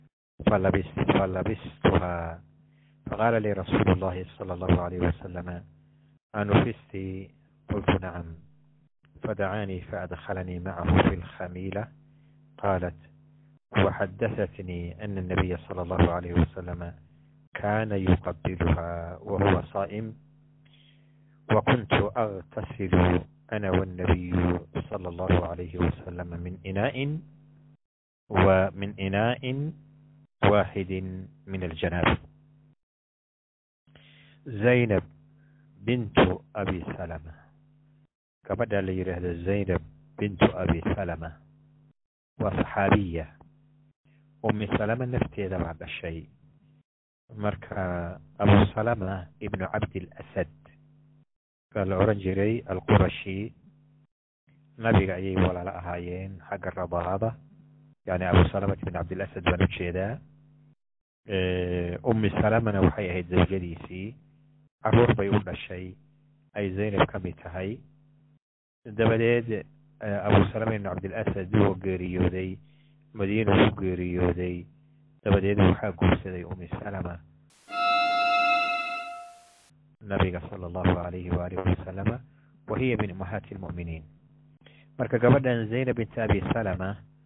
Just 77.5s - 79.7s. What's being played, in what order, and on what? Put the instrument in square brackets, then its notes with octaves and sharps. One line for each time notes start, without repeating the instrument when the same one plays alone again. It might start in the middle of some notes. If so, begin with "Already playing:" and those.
[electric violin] F5 E6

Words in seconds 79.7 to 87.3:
nabiga sala allahu alayhi waalihi wasalama wa hiya min ummahaati lmu'miniin marka gabadhan zaynab bint abi salama